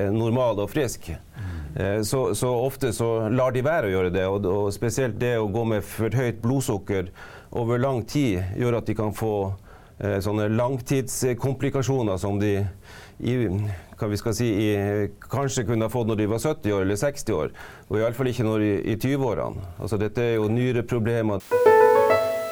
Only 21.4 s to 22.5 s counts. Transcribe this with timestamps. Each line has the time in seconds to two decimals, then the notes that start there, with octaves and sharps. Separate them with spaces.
21.51 B4
21.66 A4
21.80 B4
21.95 C#5
22.10 E5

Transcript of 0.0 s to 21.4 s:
eh, normale og friske. Mm. Så, så, ofte så lar de være å gjøre det, og, og spesielt det å gå med for høyt blodsukker over lang tid gjør at de kan få eh, sånne langtidskomplikasjoner som de i, hva vi skal si, i, kanskje kunne ha fått når de var 70 år eller 60 år, og iallfall ikke når i, i 20-årene. Altså, dette er jo nyreproblemer,